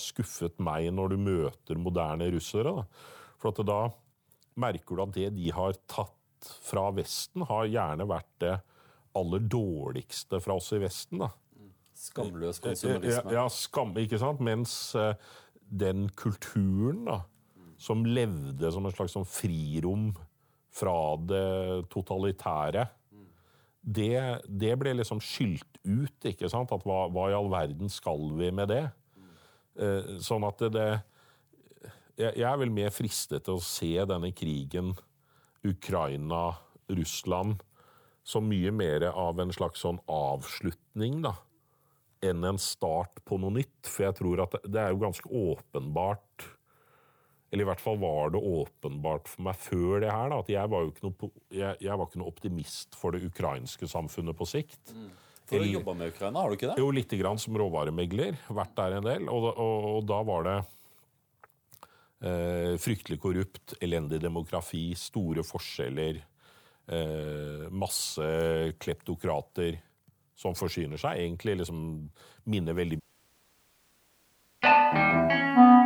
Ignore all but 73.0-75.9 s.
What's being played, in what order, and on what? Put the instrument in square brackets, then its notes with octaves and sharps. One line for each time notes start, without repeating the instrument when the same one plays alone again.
[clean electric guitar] B3 D5 A5
D#2 G3
E2
C#4
[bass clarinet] B3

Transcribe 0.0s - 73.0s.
skuffet meg når du møter moderne russere. Da. For at da merker du at det de har tatt fra Vesten, har gjerne vært det aller dårligste fra oss i Vesten. da. Skamløs konsumerisme. ja skam, ikke sant? Mens eh, den kulturen da, som levde som en slags sånn frirom fra det totalitære, det, det ble liksom skylt ut. ikke sant? At hva, hva i all verden skal vi med det? Eh, sånn at det, det jeg, jeg er vel mer fristet til å se denne krigen, Ukraina-Russland, som mye mer av en slags sånn avslutning, da enn en start på noe nytt. For jeg tror at det er jo ganske åpenbart Eller i hvert fall var det åpenbart for meg før det her, da, at jeg var jo ikke noe, jeg, jeg var ikke noe optimist for det ukrainske samfunnet på sikt. For du jobba med Ukraina, har du ikke det? Jo, lite grann som råvaremegler. Vært der en del. Og, og, og da var det eh, fryktelig korrupt, elendig demografi, store forskjeller, eh, masse kleptokrater som forsyner seg. Egentlig liksom minner veldig